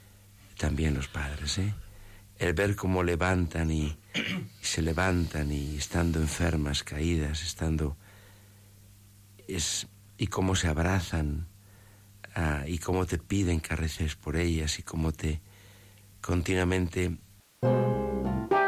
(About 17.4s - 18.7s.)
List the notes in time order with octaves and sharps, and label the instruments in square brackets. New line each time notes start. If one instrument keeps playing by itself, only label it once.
[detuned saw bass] B2 [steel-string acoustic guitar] G3 G#3 C5
[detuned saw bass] C2
[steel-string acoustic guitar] A2 F4
[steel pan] G4 [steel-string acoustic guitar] E5 G#5 A#5